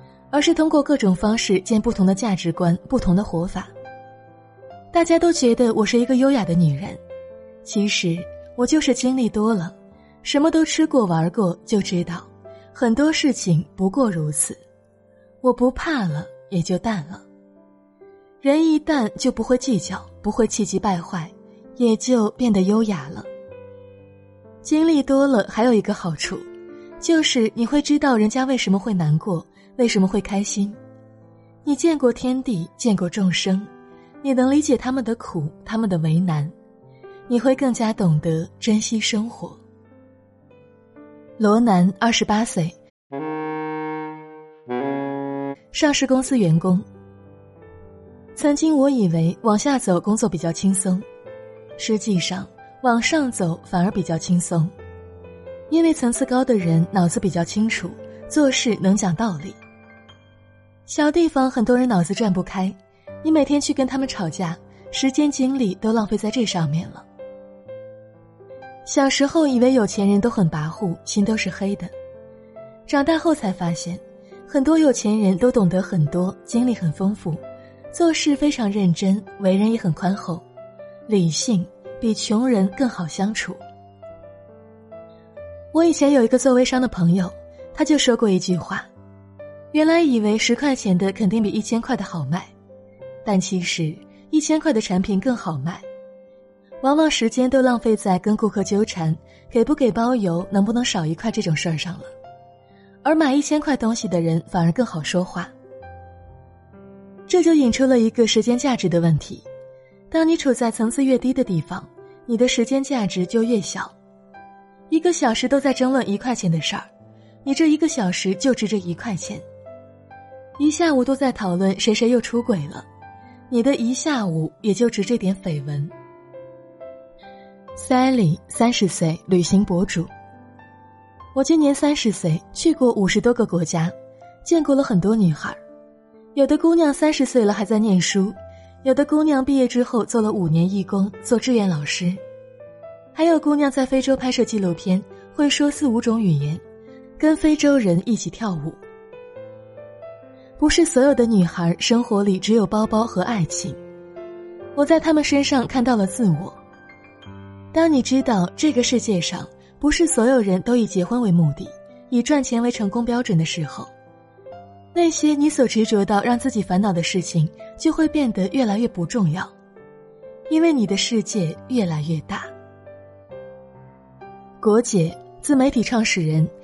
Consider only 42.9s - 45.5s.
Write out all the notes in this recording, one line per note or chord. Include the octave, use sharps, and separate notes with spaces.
C#3
D#3
B2
C#3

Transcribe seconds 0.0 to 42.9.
而是通过各种方式见不同的价值观、不同的活法。大家都觉得我是一个优雅的女人，其实我就是经历多了，什么都吃过玩过，就知道很多事情不过如此。我不怕了，也就淡了。人一淡，就不会计较，不会气急败坏，也就变得优雅了。经历多了，还有一个好处，就是你会知道人家为什么会难过，为什么会开心。你见过天地，见过众生，你能理解他们的苦，他们的为难，你会更加懂得珍惜生活。罗南，二十八岁，